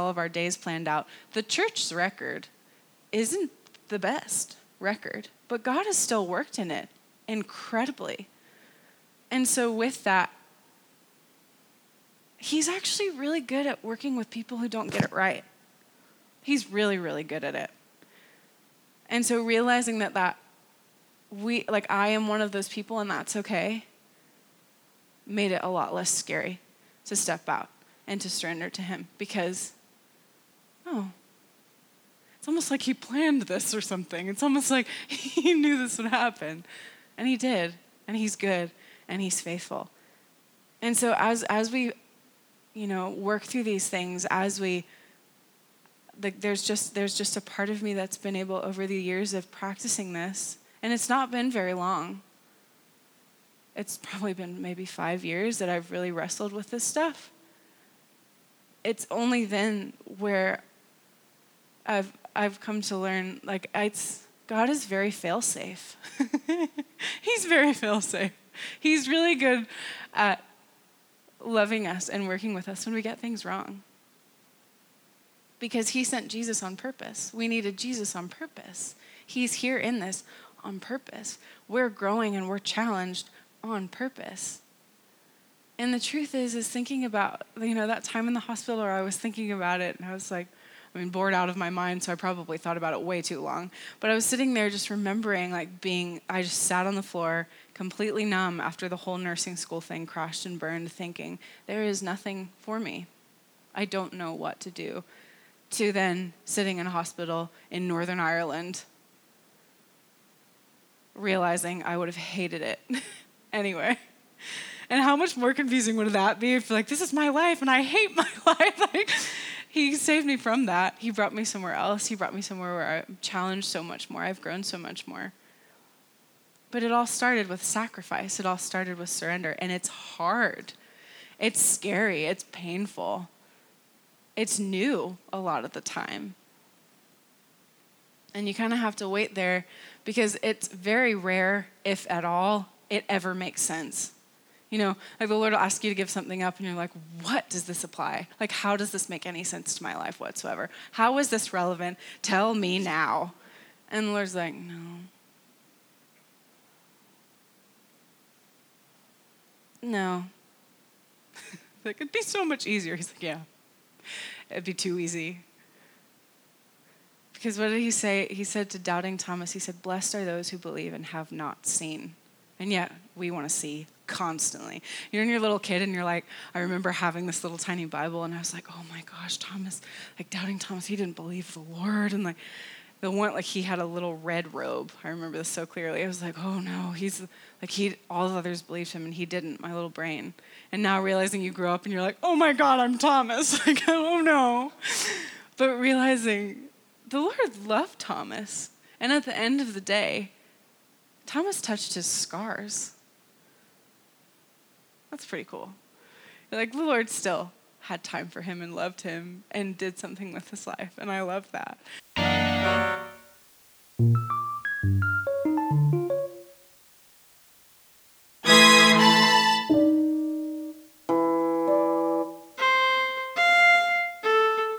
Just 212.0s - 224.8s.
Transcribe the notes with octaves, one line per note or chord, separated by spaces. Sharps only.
F#2 E3 A#3 D4 D#5 F#5 A#5 F#6
F#3 G3
A#2
E6
D6
G#6
G2
F6
C#5
D#4
A5
D3
F4
C#5
E3 A3 C6 D#6 G#6 B6
A5 B5
D#4 D5
E3
D5
C5
F5
A4